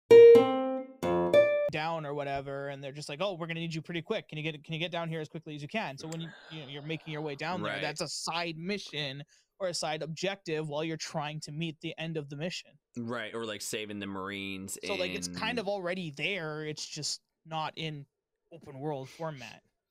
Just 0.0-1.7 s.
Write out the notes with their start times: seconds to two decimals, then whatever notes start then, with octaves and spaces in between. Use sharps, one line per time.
0.11 A#4
0.35 C4
1.03 F2
1.34 D5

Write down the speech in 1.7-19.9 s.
down or whatever and they're just like oh we're gonna need you pretty quick. Can you get can you get down here as quickly as you can? So when you, you know, you're making your way down there Right. that's a side mission or a side objective while you're trying to meet the end of the mission. Right or like saving the marines so like it's kind of already there it's just not in open world format.